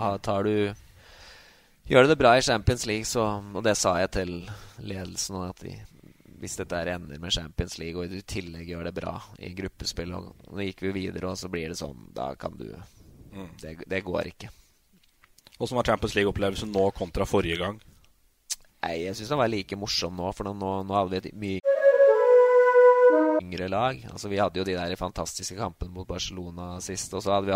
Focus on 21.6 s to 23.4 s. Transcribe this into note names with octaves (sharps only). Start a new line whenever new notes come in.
C#5
D#5
C#5
B4
C#5
A4
B4
D#4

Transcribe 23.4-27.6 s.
yngre lag. Altså Vi hadde jo de der fantastiske kampene mot Barcelona sist, og så hadde vi,